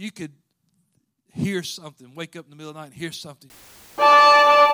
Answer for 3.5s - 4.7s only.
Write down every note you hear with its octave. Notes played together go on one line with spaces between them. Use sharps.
D5 A5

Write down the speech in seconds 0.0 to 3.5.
You could hear something, wake up in the middle of the night and hear something.